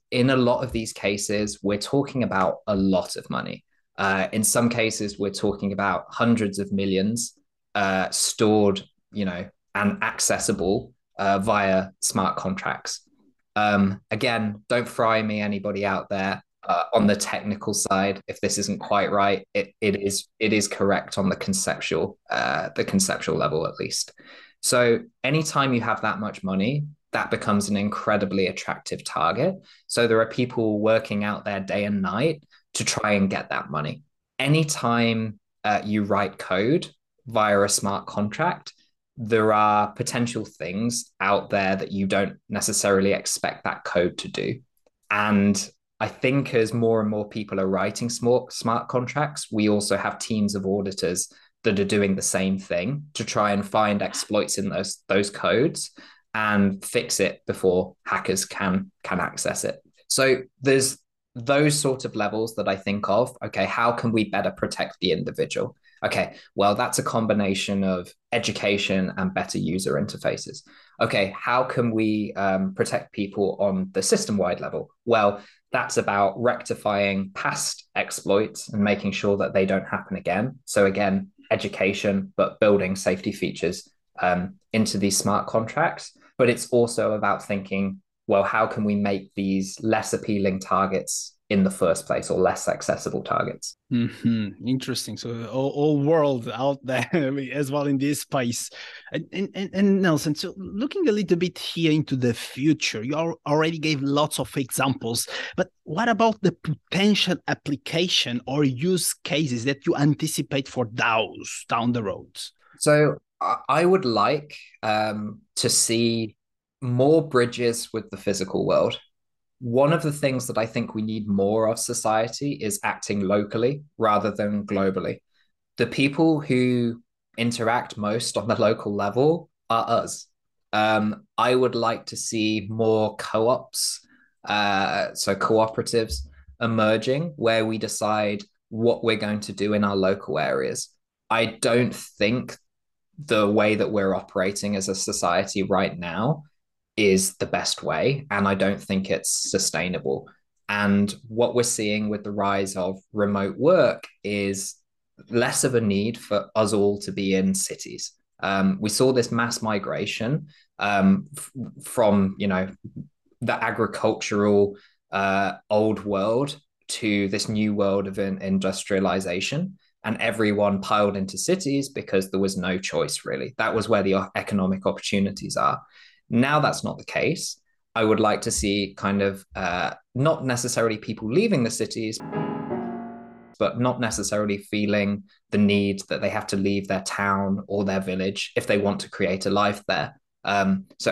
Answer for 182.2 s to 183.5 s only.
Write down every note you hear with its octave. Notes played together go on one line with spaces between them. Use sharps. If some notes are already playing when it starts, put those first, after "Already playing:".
Already playing: D#2 C#3 E3 G#3
D#2 C#3 E3 G#3 G#4
A#1 A#2 F#3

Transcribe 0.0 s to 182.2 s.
in a lot of these cases, we're talking about a lot of money. Uh, in some cases, we're talking about hundreds of millions uh, stored, you know, and accessible uh, via smart contracts. Um, again, don't fry me, anybody out there. Uh, on the technical side, if this isn't quite right, it, it is it is correct on the conceptual uh, the conceptual level at least. So anytime you have that much money, that becomes an incredibly attractive target. So there are people working out there day and night to try and get that money. Anytime uh, you write code via a smart contract, there are potential things out there that you don't necessarily expect that code to do. And I think as more and more people are writing smart, smart contracts, we also have teams of auditors that are doing the same thing to try and find exploits in those those codes and fix it before hackers can can access it. So there's those sort of levels that I think of. Okay, how can we better protect the individual? Okay, well, that's a combination of education and better user interfaces. Okay, how can we um, protect people on the system wide level? Well, that's about rectifying past exploits and making sure that they don't happen again. So, again, education, but building safety features um, into these smart contracts. But it's also about thinking well, how can we make these less appealing targets in the first place or less accessible targets. Mm-hmm. Interesting. So all, all, world out there as well in this space. And, and, and, Nelson, so looking a little bit here into the future, you already gave lots of examples, but what about the potential application or use cases that you anticipate for DAOs down the road? So I would like um, to see more bridges with the physical world. One of the things that I think we need more of society is acting locally rather than globally. The people who interact most on the local level are us. Um, I would like to see more co ops, uh, so cooperatives emerging where we decide what we're going to do in our local areas. I don't think the way that we're operating as a society right now is the best way. And I don't think it's sustainable. And what we're seeing with the rise of remote work is less of a need for us all to be in cities. Um, we saw this mass migration um, f- from, you know, the agricultural uh, old world to this new world of in- industrialization. And everyone piled into cities because there was no choice, really. That was where the economic opportunities are. Now that's not the case. I would like to see kind of uh, not necessarily people leaving the cities,